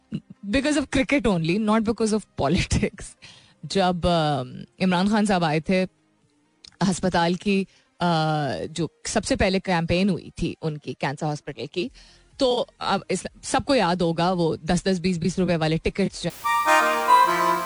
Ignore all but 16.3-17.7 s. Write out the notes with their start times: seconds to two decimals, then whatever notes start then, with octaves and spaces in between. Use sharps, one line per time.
16.45 A#5 D6
16.67 D#4 F4 G5
16.81 A#3
17.08 C5 B5
17.27 F3 E4